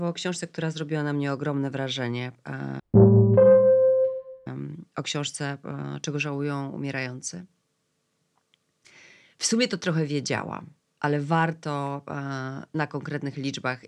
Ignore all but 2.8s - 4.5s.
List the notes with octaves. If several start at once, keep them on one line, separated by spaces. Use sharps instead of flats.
A2 G3
C5